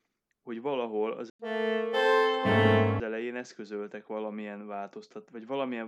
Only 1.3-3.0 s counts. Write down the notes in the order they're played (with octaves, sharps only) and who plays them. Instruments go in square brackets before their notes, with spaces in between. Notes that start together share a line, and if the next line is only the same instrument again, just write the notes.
[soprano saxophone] A3 [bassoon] A#3
[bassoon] C4 [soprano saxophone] A4 [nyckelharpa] C5
[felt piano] G#2 A#3 [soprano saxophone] A3 [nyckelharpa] C#4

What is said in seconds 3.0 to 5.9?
elején eszközöltek valamilyen változtat, vagy valamilyen